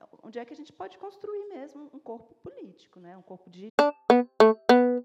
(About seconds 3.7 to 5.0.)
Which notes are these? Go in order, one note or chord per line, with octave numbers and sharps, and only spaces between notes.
D4
B3
A3
B3